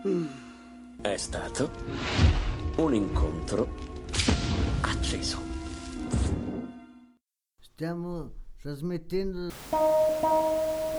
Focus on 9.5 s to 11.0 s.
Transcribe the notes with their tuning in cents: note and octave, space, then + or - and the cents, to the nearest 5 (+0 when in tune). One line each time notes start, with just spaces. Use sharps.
D#4 +0
D#4 +20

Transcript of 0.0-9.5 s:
È stato un incontro acceso. Stiamo trasmettendo